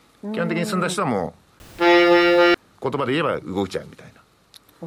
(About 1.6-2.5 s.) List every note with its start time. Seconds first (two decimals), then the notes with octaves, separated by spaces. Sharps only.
1.81 F3
2.09 F3
2.37 F3